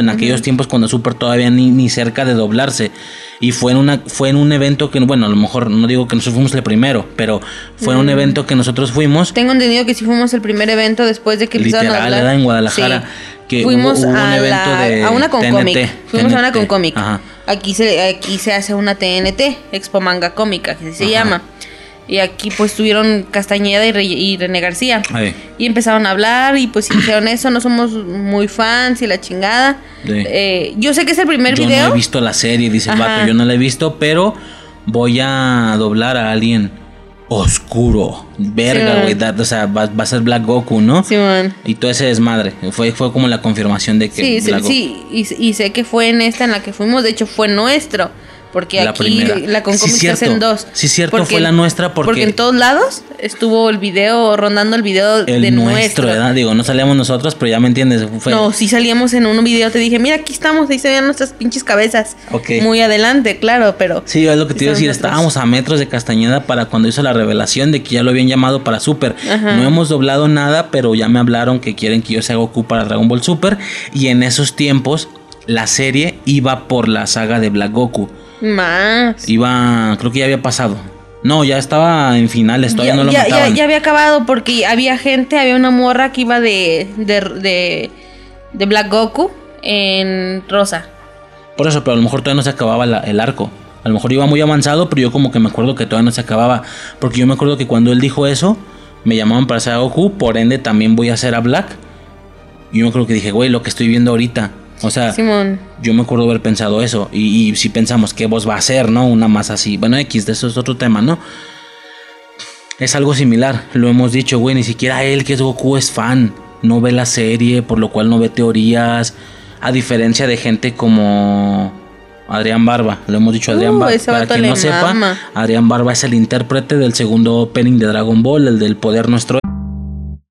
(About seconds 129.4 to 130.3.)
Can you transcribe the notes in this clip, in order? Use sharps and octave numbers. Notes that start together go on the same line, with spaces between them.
D2 G3